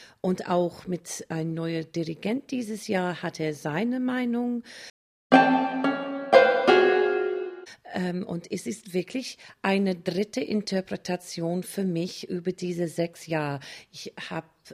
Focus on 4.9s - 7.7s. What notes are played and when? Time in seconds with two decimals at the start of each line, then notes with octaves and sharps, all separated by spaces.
5.32 C4 G5 A5
5.84 C#4
6.33 B4 C5 F5 G5
6.68 F4 F#4 G#4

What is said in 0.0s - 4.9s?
und auch mit einem neuen Dirigent dieses Jahr hat er seine Meinung